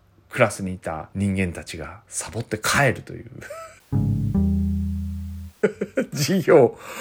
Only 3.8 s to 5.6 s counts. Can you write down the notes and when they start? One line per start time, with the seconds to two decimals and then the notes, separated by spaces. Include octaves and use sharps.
3.93 A1 G#2 C#3
4.35 E2 G3